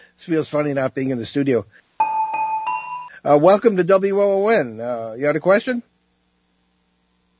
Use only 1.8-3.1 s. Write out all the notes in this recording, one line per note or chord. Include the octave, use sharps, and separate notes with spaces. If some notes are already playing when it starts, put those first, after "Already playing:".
A5
A5
B5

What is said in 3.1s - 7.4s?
Uh, welcome to WOON. Uh, you had a question?